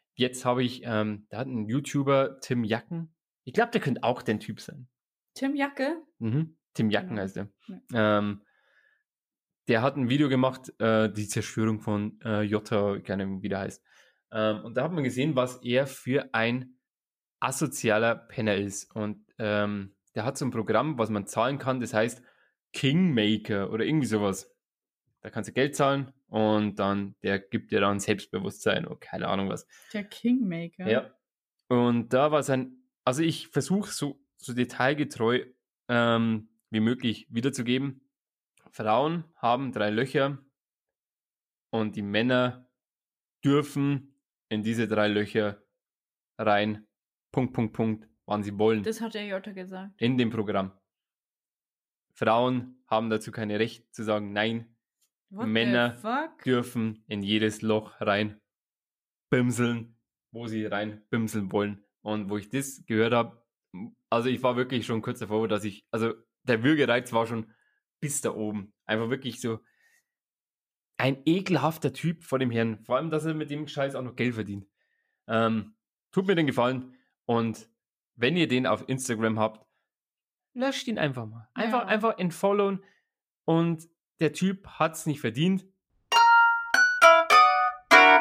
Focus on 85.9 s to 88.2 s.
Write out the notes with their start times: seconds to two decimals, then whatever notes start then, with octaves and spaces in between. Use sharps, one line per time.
86.12 A#5 F6
86.74 F#6
87.02 E4 F5
87.30 D5 F#5 D#6
87.91 D4 E4 F#4 A#4